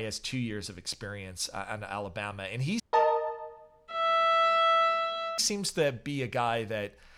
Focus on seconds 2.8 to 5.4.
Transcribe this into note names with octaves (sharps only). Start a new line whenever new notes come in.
A#4 D#5 A5
E5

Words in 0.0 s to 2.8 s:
has two years of experience uh, on Alabama. And he